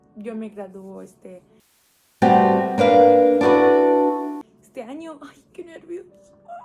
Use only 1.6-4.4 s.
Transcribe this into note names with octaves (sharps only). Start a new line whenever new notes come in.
G3 A3 B3 C4 F#4 G4
A#3 D4 B4 F5
D4 E4 F#4 A4 B4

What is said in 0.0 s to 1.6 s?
yo me gradúo este,